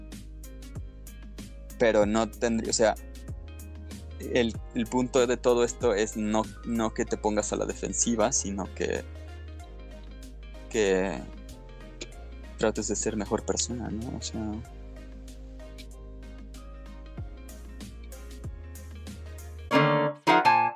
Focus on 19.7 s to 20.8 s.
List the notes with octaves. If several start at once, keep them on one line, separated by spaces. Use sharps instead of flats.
D3 D#3 A3 A#3 C#4 C#5
F3 D#4 G#4 A#4 E5 F#5
A#2 C5 G#5 A5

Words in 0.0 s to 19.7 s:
Pero no tendría, o sea, el, el, punto de todo esto es no, no que te pongas a la defensiva, sino que, que trates de ser mejor persona, ¿no? O sea...